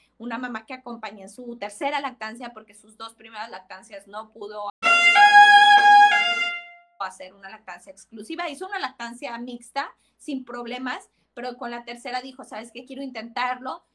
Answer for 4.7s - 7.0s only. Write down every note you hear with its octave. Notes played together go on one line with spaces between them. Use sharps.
F5
G#5
G#5
F5